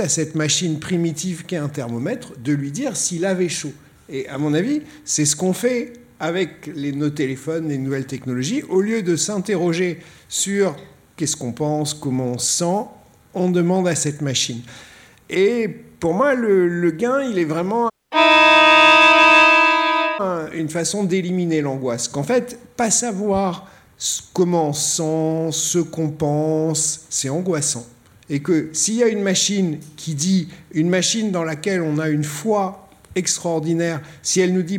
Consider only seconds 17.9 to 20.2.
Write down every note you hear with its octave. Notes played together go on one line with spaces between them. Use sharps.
D#4 E4